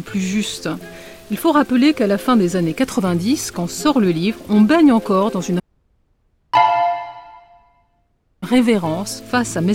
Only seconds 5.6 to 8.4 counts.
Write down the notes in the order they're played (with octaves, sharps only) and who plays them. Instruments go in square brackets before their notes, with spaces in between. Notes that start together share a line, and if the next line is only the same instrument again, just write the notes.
[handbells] F5 A5 B5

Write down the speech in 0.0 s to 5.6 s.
plus juste. Il faut rappeler qu'à la fin des années 90, quand sort le livre, on baigne encore dans une